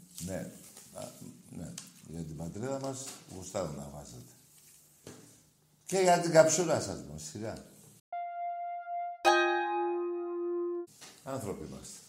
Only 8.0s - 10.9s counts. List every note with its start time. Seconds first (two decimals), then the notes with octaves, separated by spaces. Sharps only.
8.12 F5
9.25 F4 D#5 G5 G#5